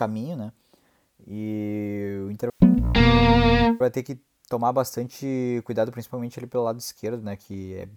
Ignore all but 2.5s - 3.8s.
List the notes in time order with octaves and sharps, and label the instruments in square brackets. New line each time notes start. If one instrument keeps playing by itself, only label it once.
[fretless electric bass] F#3 A3 B3
A#1
[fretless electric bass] F1 B2 [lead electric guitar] A#3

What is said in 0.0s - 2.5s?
caminho, né? E o Inter